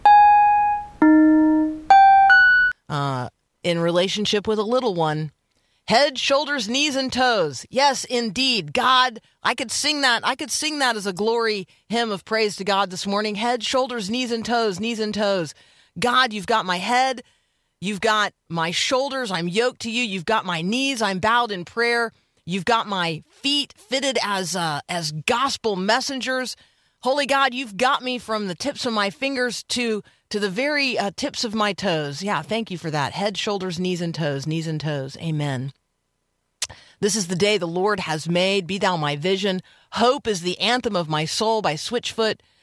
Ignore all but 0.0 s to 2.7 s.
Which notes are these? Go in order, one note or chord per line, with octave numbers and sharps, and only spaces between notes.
G#5
D#4
G5
F#6